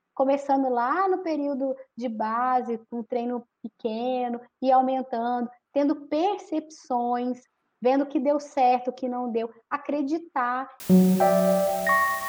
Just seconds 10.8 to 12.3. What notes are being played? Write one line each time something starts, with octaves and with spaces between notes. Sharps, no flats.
F#3
D5 E5 G5
C#6 A#6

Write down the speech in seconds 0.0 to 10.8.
começando lá no período de base, com um treino pequeno, e aumentando tendo percepções, vendo que deu certo, o que não deu, acreditar.